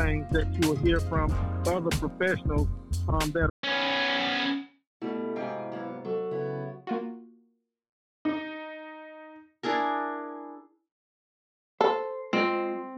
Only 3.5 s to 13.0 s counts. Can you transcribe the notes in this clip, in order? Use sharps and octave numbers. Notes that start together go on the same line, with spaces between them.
B3 C#4
B2 G3 A3 E4
G#2 C3 G#4 F5 G5
F#3 A#3 B3
F#3 A4
C#3 B3 E4
A#3 F4 F#4
D#4
D4 E4 G#4 A#4
A4 C5
G#3 C4 F4 D#5